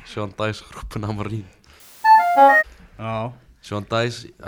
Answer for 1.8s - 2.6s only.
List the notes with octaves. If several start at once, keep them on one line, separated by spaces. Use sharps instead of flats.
A5
F5
C#4
D#5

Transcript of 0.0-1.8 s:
Sean Dice og Ruben Amarín